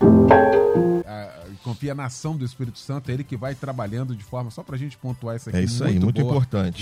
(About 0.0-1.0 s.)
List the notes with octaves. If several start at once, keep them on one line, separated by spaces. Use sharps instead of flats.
F1 A2 G4
G#4 A4 C#5 G5 A5 G#6
G#4 A#4
F3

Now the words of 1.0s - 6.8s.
A, confia na ação do Espírito Santo, é ele que vai trabalhando de forma, só para a gente pontuar isso aqui. É isso muito aí, muito boa, importante.